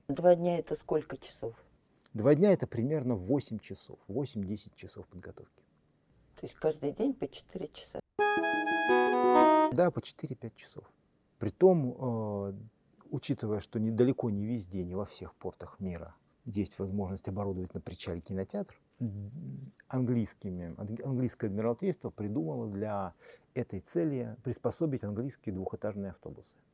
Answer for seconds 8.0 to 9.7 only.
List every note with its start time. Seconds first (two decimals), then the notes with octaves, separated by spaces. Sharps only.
8.19 G#4 G#5
8.37 E4
8.43 G#5
8.53 D#4
8.66 G#5
8.71 E4
8.88 B3 F#4
9.07 B3 G#4
9.24 F#4
9.34 D#4
9.41 E4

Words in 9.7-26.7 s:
Да, по 4-5 часов. Притом, э, учитывая, что недалеко не везде, не во всех портах мира есть возможность оборудовать на причале кинотеатр, английскими, английское адмиралтейство придумало для этой цели приспособить английские двухэтажные автобусы.